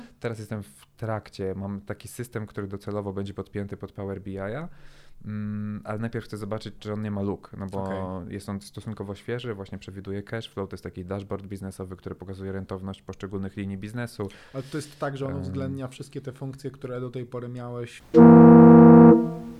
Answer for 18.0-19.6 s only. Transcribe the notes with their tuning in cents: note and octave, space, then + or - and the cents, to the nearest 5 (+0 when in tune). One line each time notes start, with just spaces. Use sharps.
E3 +0 A#3 +5